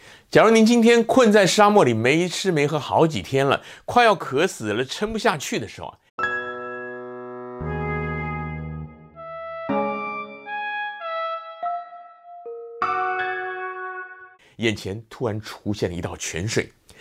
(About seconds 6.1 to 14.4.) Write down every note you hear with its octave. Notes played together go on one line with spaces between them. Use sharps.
B2 E6 G#6
D#2 G#4
E5
G#3 C#4 A#5 D6
G#5
E5
F5 E6
A#4
F#4 F#5 D6 E6
F#6 G#6 A6